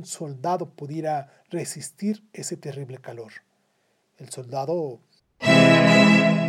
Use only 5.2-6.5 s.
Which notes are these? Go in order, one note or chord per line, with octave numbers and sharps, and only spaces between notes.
C3 E3 G#3 E5
E5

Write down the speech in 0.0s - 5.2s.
soldado pudiera resistir ese terrible calor. El soldado